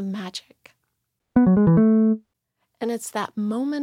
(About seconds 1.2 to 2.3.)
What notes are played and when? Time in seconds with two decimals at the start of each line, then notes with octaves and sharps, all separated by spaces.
1.36 B3
1.46 F#3
1.57 G#3
1.67 E3
1.77 A3